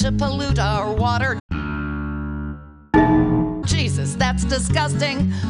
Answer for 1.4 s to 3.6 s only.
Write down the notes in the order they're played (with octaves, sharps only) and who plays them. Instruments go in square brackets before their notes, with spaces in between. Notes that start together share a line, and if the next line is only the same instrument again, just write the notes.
[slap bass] D2
[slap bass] E1 A#1 [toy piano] D#4 G#4 E5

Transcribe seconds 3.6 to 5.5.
Jesus, that's disgusting.